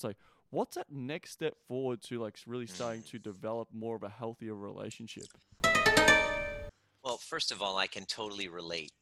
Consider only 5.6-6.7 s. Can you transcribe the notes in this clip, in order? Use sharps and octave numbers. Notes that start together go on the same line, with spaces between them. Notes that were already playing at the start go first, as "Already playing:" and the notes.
E5
D#5
A4
D#4
D5